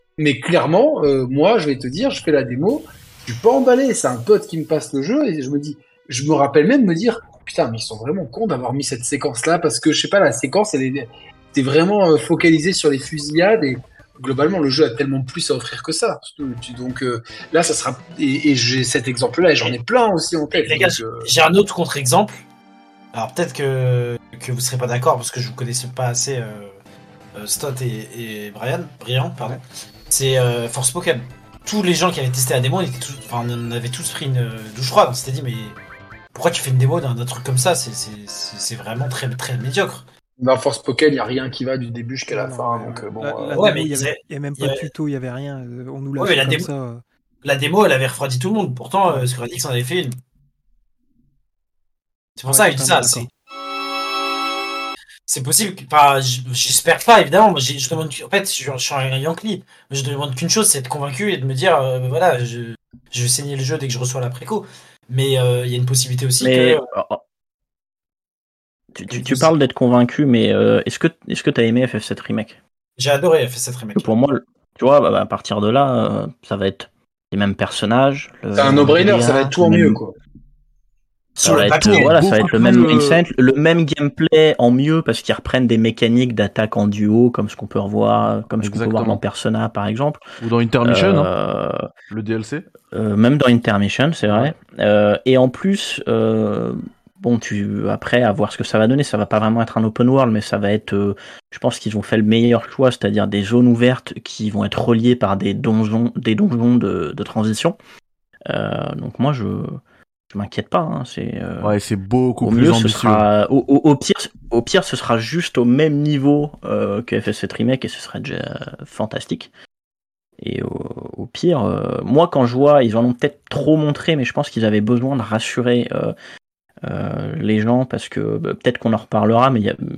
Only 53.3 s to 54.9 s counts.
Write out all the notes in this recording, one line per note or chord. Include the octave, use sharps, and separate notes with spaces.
C#4 E4 G4 C#6 E6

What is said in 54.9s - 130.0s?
C'est, possible. que- Enfin, j'espère pas, évidemment. Moi, j'ai- je demande. En fait, je, je suis un Yankee. Je demande qu'une chose, c'est d'être convaincu et de me dire, euh, voilà, je, je vais saigner le jeu dès que je reçois la préco. Mais euh, il y a une possibilité aussi Mais que. Tu, tu- tu parles d'être convaincu, mais euh, est-ce que est-ce que t'as aimé FF7 remake? J'ai adoré FF7 Remake. Pour moi, tu vois, bah, bah, à partir de là, euh, ça va être les mêmes personnages. le c'est un no-brainer, ça va être tout en mieux, quoi. Ça Sur va être, papier. voilà, ça va être le même euh, mindset, le même gameplay en mieux parce qu'ils reprennent des mécaniques d'attaque en duo comme ce qu'on peut revoir, comme ce qu'on peut voir dans Persona par exemple. Ou dans Intermission, hein, le DLC. Euh, même dans Intermission, c'est vrai. Euh, et en plus, euh, bon, tu après à voir ce que ça va donner, ça va pas vraiment être un open world, mais ça va être, euh, je pense qu'ils ont fait le meilleur choix, c'est-à-dire des zones ouvertes qui vont être reliées par des donjons, des donjons de, de transition. Euh, donc moi, je je m'inquiète pas. Hein, c'est euh, Ouais, c'est beaucoup au plus mieux, ce sera au, au- au pire, au pire, ce sera juste au même niveau euh, que FF7 remake et ce serait déjà fantastique. Et au, au pire, euh, moi quand je vois, ils en ont peut-être trop montré, mais je pense qu'ils avaient besoin de rassurer euh, euh, les gens parce que bah, peut-être qu'on en reparlera, mais